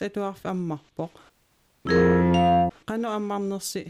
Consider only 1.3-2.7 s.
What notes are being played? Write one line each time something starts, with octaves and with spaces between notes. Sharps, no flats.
F2 E4 G#4 A#4
F5